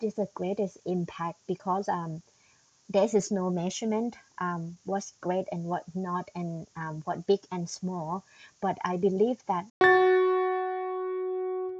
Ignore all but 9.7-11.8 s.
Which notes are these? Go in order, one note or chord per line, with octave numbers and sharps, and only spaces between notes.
F#4 A6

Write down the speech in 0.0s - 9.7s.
is the greatest impact because um, there is no measurement um, what's great and what not and um, what big and small. But I believe that